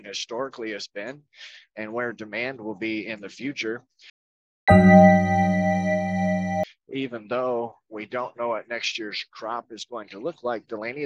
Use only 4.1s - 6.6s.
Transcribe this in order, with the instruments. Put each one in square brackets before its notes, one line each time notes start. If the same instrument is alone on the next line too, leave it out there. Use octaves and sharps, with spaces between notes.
[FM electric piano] G2 F#3 D#5 G5 B6